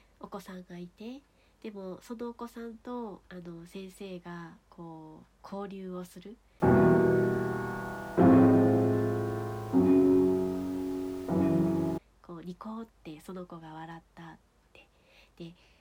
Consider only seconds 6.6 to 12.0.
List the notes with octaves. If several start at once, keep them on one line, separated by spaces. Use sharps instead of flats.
E2 B2 G3 A#3
A2 F3 G#3 C4 F4
F#2 C#3 F#3
F#2 C#3 E3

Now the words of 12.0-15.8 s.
こうニコってその子が笑ったって。で